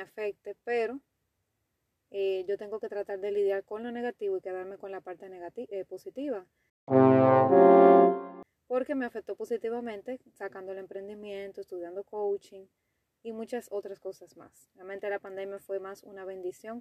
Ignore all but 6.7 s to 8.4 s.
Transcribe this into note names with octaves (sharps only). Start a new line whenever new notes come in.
A2 C3
F#3 A3 C4 C#4 F4 G4